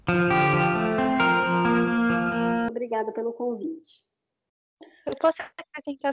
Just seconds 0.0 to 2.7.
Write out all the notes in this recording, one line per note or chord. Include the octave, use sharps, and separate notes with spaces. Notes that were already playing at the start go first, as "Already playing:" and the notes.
F3
D3 G4
F3
A3
C4
F3 A#4
F3
A#3
A#3
F3
A#3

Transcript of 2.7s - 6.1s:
obrigada pelo convite. Eu posso acrescentar